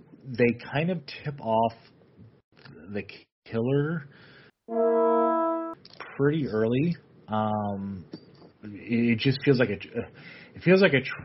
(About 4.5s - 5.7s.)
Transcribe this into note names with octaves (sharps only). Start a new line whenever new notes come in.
A#3 E4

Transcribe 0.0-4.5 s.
they kind of tip off the killer